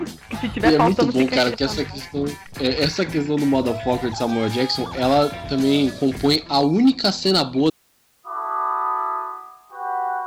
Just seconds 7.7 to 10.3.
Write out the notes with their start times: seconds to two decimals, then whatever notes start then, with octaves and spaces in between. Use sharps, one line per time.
8.26 E4 F#4 A4 B5 D6 D#6
9.72 F#4 G4 B4 F#5